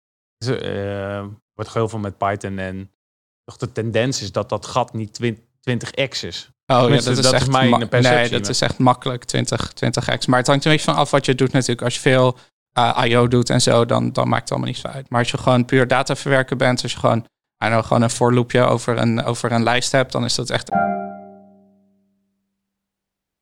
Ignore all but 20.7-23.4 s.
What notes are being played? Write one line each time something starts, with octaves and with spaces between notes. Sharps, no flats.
G3 D#5 F5 G5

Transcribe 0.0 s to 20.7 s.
Dus, wordt heel veel met Python. En toch de tendens is dat dat gat niet 20x is. Oh ja, dat, is, dat echt is mijn perceptie. Nee, dat is echt makkelijk 20, 20x. Maar het hangt een beetje van af wat je doet natuurlijk. Als je veel uh, I.O. doet en zo, dan, dan maakt het allemaal niet zo uit. Maar als je gewoon puur data verwerken bent, als je gewoon, know, gewoon een for loopje over een, over een lijst hebt, dan is dat echt